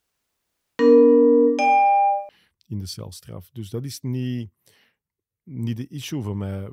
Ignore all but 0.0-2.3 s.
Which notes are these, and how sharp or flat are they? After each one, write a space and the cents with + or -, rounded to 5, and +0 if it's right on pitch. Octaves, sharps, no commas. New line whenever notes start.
B3 -10 D4 -20 A#4 +5
D5 +30 G5 +35